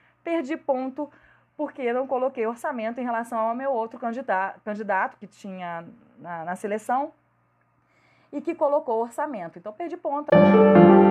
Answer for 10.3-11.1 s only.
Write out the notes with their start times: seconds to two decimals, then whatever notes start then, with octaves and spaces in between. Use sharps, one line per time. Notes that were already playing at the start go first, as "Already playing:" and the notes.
10.32 G2 F3 D5
10.54 A4
10.75 G2 F3 F4
10.89 G4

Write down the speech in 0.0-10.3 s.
perdi ponto, porque não coloquei orçamento em relação ao meu outro candidato, candidato que tinha na, na seleção, e que colocou orçamento. Então, perdi ponto